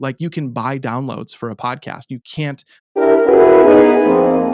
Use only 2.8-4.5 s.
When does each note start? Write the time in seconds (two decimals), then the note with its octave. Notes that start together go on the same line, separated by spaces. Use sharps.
2.96 D4 E4 G4 A#4
3.26 C#4 E4 F#4 G#4 A#4 B4
3.65 B3 D#4 G#4
4.05 F2 A#3 C4